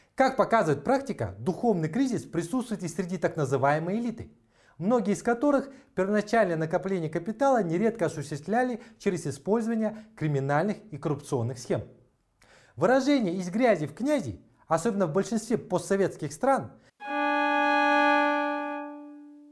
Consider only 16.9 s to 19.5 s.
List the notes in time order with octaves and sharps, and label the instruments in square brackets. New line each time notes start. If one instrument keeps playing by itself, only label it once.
[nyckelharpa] D4 G#5